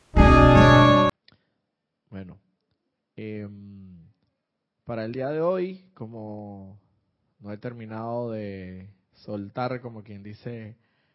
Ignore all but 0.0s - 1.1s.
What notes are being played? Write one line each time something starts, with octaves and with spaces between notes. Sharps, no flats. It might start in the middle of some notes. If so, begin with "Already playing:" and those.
B2 C4 D4 E4 G#4
G3 C#5